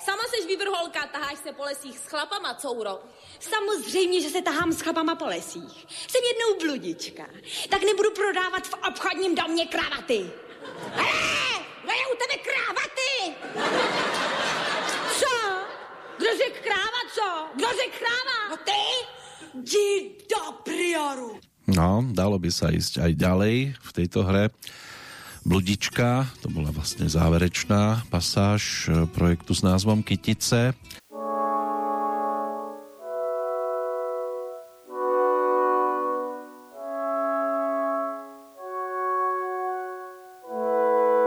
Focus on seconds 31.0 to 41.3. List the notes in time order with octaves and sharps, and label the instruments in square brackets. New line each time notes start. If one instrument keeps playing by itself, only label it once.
[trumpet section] A3 D4 G#4 C#5
F#4 B4 E5
B3 D4 F#4 B4
C#4 G#4 C#5 E5
F#4 C#5 F#5
A3 E4 B4 F#5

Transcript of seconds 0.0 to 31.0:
Sama seš vyvrholka, taháš se po lesích s chlapama, couro. Samozřejmě, že se tahám s chlapama po lesích. Jsem jednou bludička, tak nebudu prodávat v obchodním domě kravaty. Ale! Kdo je u tebe kravaty? Co? Kdo řek kráva, co? Kdo řek kráva? No ty? Jdi do prioru. No, dalo by sa ísť aj ďalej v tejto hre. Bludička, to bola vlastne záverečná pasáž e, projektu s názvom Kytice,